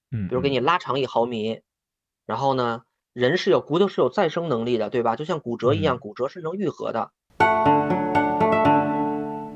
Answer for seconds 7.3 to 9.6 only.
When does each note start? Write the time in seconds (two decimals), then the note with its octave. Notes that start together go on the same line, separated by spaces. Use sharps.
7.40 A3 F#5
7.65 D3
7.90 F#3
8.15 D4 F#5
8.40 A3
8.52 E5
8.65 D3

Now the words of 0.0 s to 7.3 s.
嗯，比如给你拉长一毫米，然后呢。人是有骨头是有再生能力的，对吧？就像骨折一样，骨折是能愈合的。